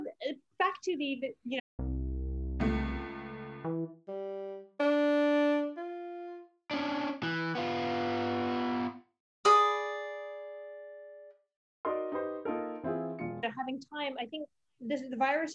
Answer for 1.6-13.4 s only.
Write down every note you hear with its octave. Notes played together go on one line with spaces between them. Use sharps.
C2
C#2 A3
E3
G3
D4
F4
C#4 D4
E3
B3 F4
G#4 D5 B5 D#6
D#4 F#4 A#4 D5 D#5 C6
D#4 G4 B4 C5
A#3 D#4 F4 A4 A#4
E3 C4 E4 F4 G#4
E1 F4 C#7